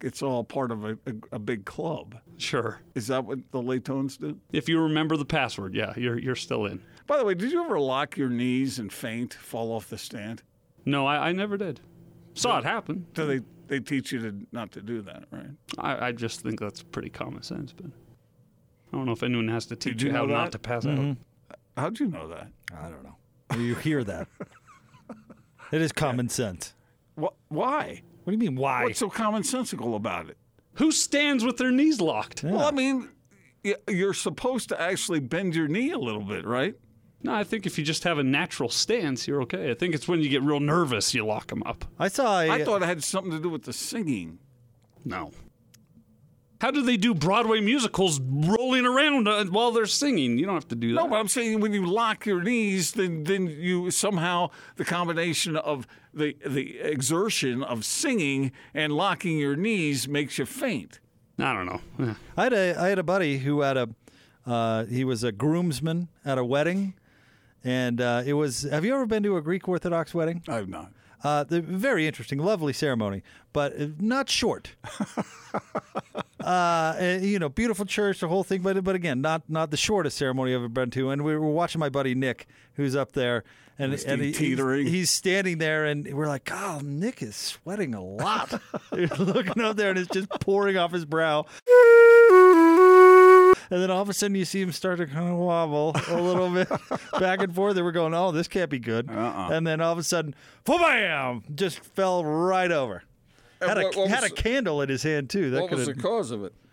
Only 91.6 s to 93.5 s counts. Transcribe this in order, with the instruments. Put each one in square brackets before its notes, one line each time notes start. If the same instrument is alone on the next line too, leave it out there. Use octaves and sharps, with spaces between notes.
[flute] B4
A#4
F#4
E4
F#4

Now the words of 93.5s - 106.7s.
and then all of a sudden you see him start to kind of wobble a little bit back and forth. And we're going, "Oh, this can't be good." Uh-uh. And then all of a sudden, bam, just fell right over. Had a, what- what had was a candle in his hand too. That What was the cause of it?